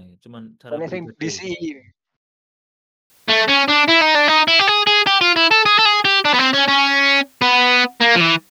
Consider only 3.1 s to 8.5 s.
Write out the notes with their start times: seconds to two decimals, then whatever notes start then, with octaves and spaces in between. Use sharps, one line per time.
3.30 A3
3.49 C#4
3.69 D4
3.89 E4
4.02 D#4
4.15 D4
4.28 D#4
4.48 E4
4.59 G4
4.68 G#4
4.87 G#4
5.07 G4
5.21 F4
5.36 E4
5.51 A4
5.66 G#4
5.79 A4
5.85 G#4
6.05 G4
6.25 D4
6.34 B3
6.39 C4
6.53 C#4
6.68 C#4
7.42 B3
8.01 A#3
8.16 F3
8.21 E3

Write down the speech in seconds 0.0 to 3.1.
ya, cuman cara Ini sing. DCI.